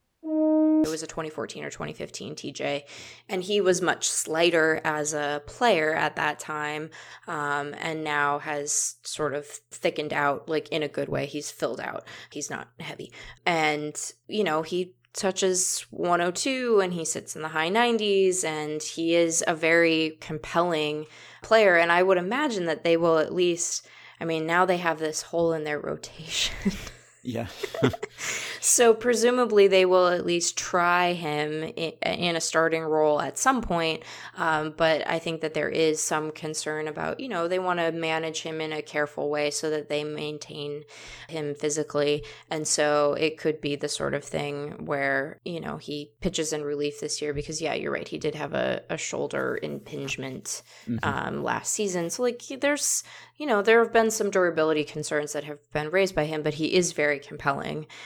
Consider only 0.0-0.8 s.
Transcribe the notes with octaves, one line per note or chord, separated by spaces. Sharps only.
D#4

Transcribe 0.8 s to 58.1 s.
it was a 2014 or 2015 tj and he was much slighter as a player at that time um, and now has sort of thickened out like in a good way he's filled out he's not heavy and you know he touches 102 and he sits in the high 90s and he is a very compelling player. And I would imagine that they will at least I mean now they have this hole in their rotation Yeah. so presumably they will at least try him in, a starting role at some point. Um, but I think that there is some concern about, you know, they want to manage him in a careful way so that they maintain him physically. And so it could be the sort of thing where, you know, he pitches in relief this year because, yeah, you're right. He did have a, a shoulder impingement mm-hmm. um, last season. So, like, there's, you know, there have been some durability concerns that have been raised by him, but he is very very compelling